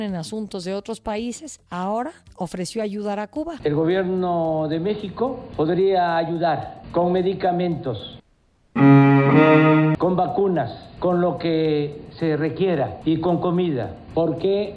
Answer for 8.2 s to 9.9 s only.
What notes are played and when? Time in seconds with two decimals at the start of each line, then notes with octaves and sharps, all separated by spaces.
8.77 C#3
9.32 D#3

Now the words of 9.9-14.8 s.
con vacunas, con lo que se requiera y con comida, porque